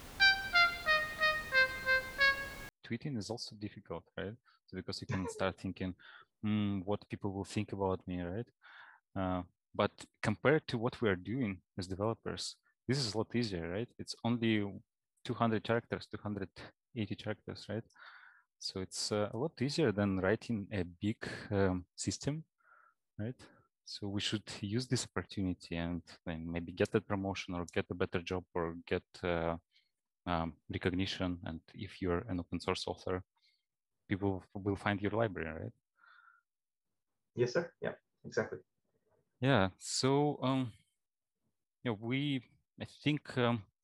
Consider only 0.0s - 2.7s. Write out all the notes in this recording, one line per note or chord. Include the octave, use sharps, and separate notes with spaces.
G5
F5
D#5
D#5
C5
C5
C#5